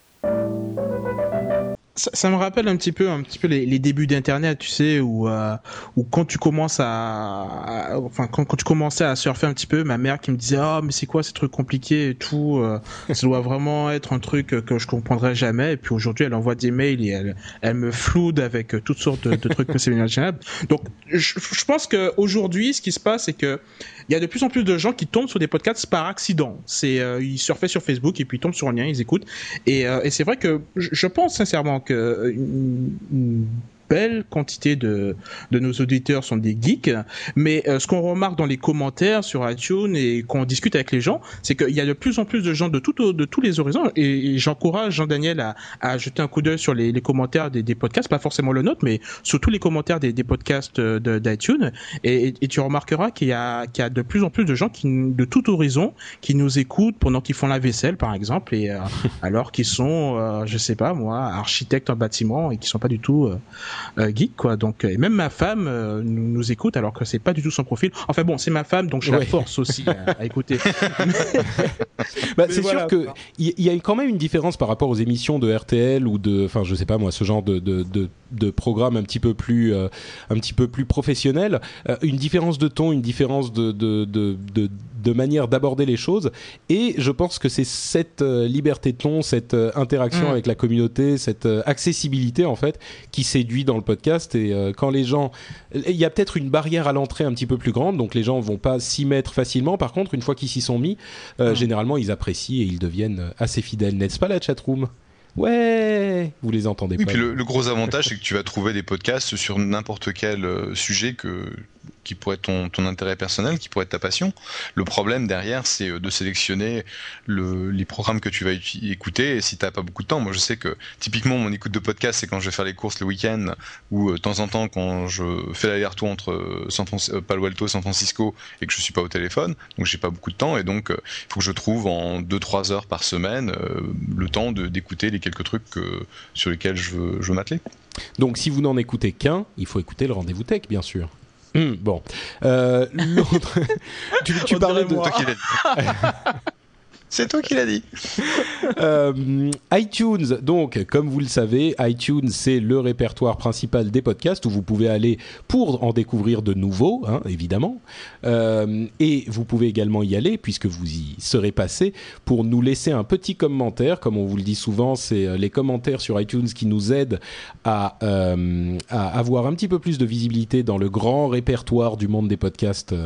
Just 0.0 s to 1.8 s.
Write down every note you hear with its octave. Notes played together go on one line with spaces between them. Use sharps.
A2 G3 D5
A2 G3 C#5
B4
B4
D5
B2 G3 E5
D5